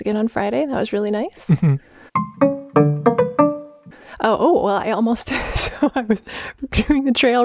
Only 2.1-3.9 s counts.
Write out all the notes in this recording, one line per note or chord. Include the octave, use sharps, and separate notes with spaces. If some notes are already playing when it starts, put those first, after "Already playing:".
C6
C#4
D3
A#3
B4
D4